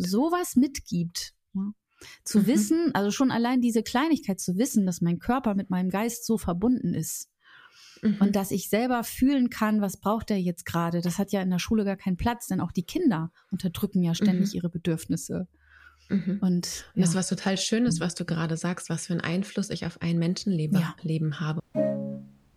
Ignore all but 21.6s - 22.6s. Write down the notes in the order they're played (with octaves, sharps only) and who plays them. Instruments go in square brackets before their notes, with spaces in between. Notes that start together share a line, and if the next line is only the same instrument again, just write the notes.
[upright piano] C#3 G#3 C#4 [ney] D#5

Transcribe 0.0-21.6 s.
sowas mitgibt. Ja. Zu mhm. wissen, also schon allein diese Kleinigkeit zu wissen, dass mein Körper mit meinem Geist so verbunden ist. Mhm. Und dass ich selber fühlen kann, was braucht er jetzt gerade. Das hat ja in der Schule gar keinen Platz, denn auch die Kinder unterdrücken ja ständig mhm. ihre Bedürfnisse. Mhm. Und ja. das was total Schönes, was du gerade sagst, was für einen Einfluss ich auf ein Menschenleben ja. Leben habe.